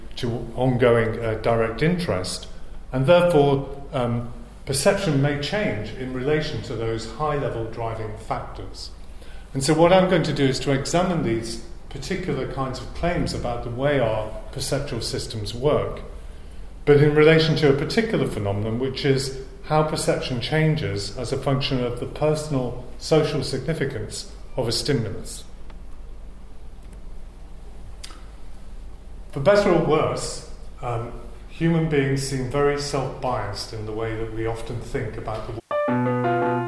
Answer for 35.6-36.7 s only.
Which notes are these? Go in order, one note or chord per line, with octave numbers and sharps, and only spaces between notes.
D5
B2
B3
F4
B2